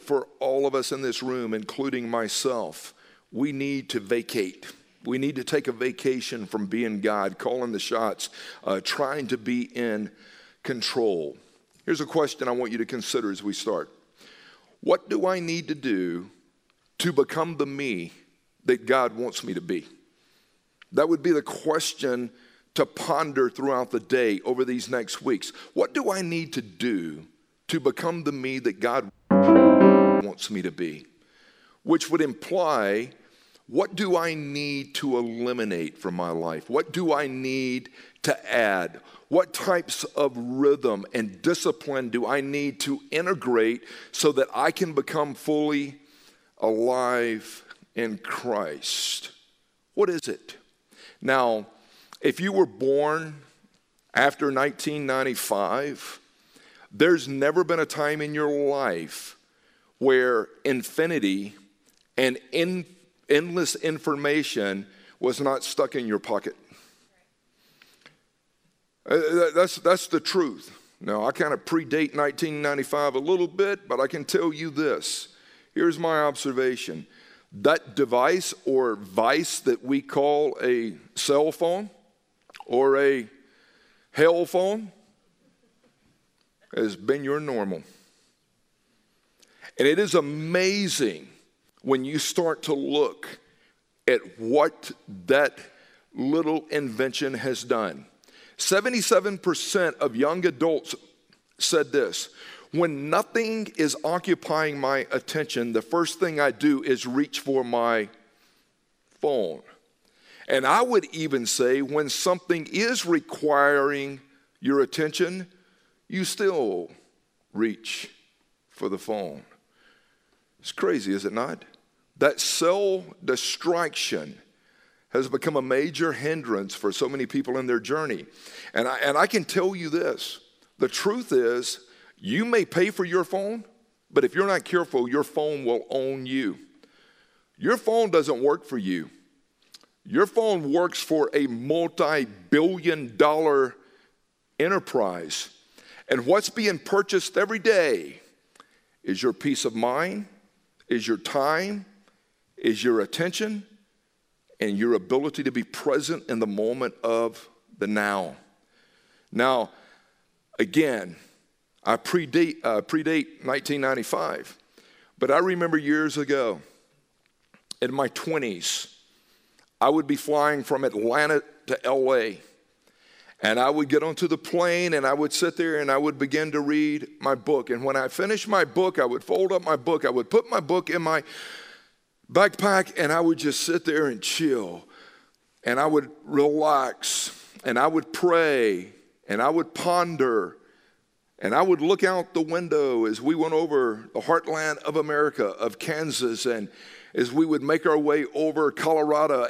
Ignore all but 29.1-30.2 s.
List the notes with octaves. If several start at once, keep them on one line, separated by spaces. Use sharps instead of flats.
G2 C#4
E4
C4
D#4
G3 C#4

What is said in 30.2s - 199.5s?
wants me to be? Which would imply what do I need to eliminate from my life? What do I need to add? What types of rhythm and discipline do I need to integrate so that I can become fully alive in Christ? What is it? Now, if you were born after 1995, there's never been a time in your life where infinity and in, endless information was not stuck in your pocket. Uh, that's, that's the truth. Now, I kind of predate 1995 a little bit, but I can tell you this. Here's my observation that device or vice that we call a cell phone or a hell phone has been your normal. And it is amazing when you start to look at what that little invention has done. 77% of young adults said this when nothing is occupying my attention, the first thing I do is reach for my phone. And I would even say when something is requiring your attention, you still reach for the phone. It's crazy, is it not? That cell distraction has become a major hindrance for so many people in their journey. And I, and I can tell you this the truth is, you may pay for your phone, but if you're not careful, your phone will own you. Your phone doesn't work for you. Your phone works for a multi billion dollar enterprise. And what's being purchased every day is your peace of mind, is your time, is your attention, and your ability to be present in the moment of the now. Now, again, I predate, uh, predate 1995, but I remember years ago in my 20s, I would be flying from Atlanta to LA. And I would get onto the plane and I would sit there and I would begin to read my book. And when I finished my book, I would fold up my book, I would put my book in my backpack, and I would just sit there and chill. And I would relax and I would pray and I would ponder and I would look out the window as we went over the heartland of America, of Kansas, and as we would make our way over Colorado,